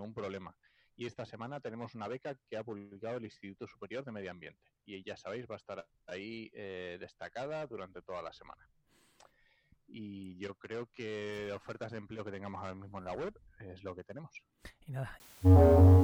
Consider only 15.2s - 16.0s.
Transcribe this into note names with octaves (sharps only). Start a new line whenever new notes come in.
F#2
E2
F#2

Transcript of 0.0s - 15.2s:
ningún problema. Y esta semana tenemos una beca que ha publicado el Instituto Superior de Medio Ambiente. Y ya sabéis, va a estar ahí eh, destacada durante toda la semana. Y yo creo que ofertas de empleo que tengamos ahora mismo en la web es lo que tenemos. Y nada,